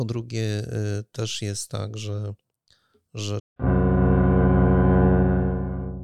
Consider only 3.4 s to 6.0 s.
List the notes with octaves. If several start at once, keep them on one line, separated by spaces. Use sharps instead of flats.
C2 F#2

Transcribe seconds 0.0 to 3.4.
drugie, y, też jest tak, że, że